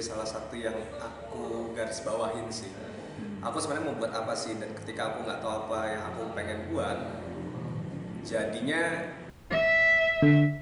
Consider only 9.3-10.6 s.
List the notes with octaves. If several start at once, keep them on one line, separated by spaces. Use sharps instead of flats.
E5
D3